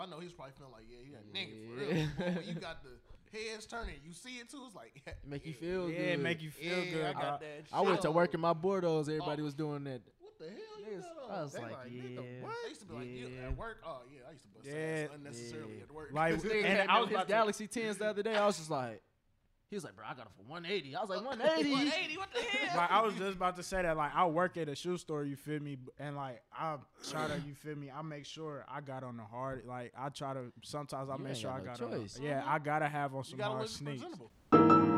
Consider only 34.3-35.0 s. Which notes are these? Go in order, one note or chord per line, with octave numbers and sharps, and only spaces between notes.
G#2 E3 A#3 E6
E6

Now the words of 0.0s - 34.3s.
I know he's probably feeling like, yeah, he a nigga for real. But when you got the heads turning, you see it too. It's like, Make you feel Yeah, good. Yeah, make you feel yeah, good. I got that. I went to work in my Bordeaux. Everybody Oh. was doing that. What the hell you Niggas- got on? I was They like, like, nigga, yeah. what? I used to be like, you Yeah. at work? Oh yeah, I used to bust Yeah. ass unnecessarily Yeah. at work. Like, This nigga and I was his about Galaxy 10s the other day. I was just like, he was like, bro, I got it for 180. I was like, 180. 180, what the hell? like I was just about to say that. Like I work at a shoe store, you feel me, and like I try to, you feel me. I make sure I got on the hard. Like I try to. Sometimes I You make ain't sure I got no got on. choice. Yeah, I gotta have on some hard look sneaks.